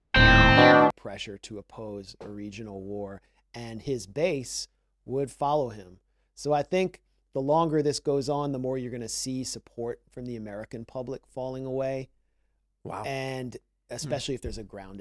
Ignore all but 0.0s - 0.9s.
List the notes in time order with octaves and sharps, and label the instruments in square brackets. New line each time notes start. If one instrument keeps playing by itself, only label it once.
[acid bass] D#1 [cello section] A2 D#3 [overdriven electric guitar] C4
[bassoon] B2 [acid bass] D4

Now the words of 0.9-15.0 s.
pressure to oppose a regional war, and his base would follow him. So I think the longer this goes on, the more you're going to see support from the American public falling away. Wow. And especially if there's a ground